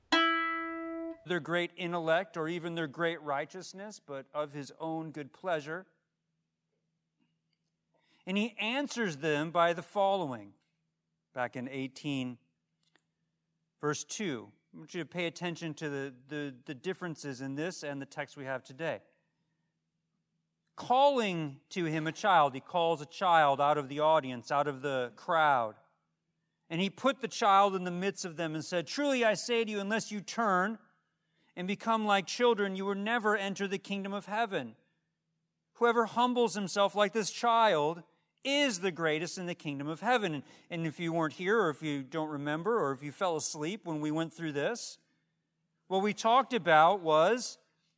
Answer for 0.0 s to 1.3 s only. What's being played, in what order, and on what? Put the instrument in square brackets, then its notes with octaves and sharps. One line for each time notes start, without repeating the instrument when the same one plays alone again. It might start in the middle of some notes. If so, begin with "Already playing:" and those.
[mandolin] E4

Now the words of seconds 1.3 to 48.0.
their great intellect or even their great righteousness, but of his own good pleasure. And he answers them by the following, back in 18, verse 2. I want you to pay attention to the, the, the differences in this and the text we have today. Calling to him a child, he calls a child out of the audience, out of the crowd. And he put the child in the midst of them and said, Truly I say to you, unless you turn and become like children, you will never enter the kingdom of heaven. Whoever humbles himself like this child is the greatest in the kingdom of heaven. And if you weren't here, or if you don't remember, or if you fell asleep when we went through this, what we talked about was